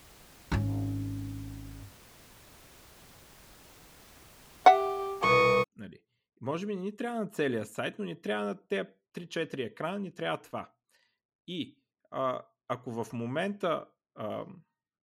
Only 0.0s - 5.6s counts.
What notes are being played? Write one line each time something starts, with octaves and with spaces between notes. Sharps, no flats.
G#1 C#4
G4 E5 F#5
C2 B2 C#6 D#6